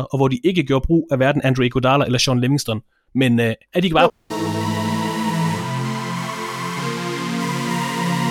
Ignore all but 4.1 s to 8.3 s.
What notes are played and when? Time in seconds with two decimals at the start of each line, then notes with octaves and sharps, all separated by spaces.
4.30 G#2 E3 A3 A#5
4.61 B5
5.22 B5
5.53 C3 F3 A3 B5
5.84 C6
6.16 C#6
6.47 C6
6.77 C#3 F3 A#3
7.40 B5
7.70 A#5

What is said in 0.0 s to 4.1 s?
og hvor de ikke gjorde brug af hverken Andre Iguodala eller Sean Livingston. Men øh, er de ikke bare jo.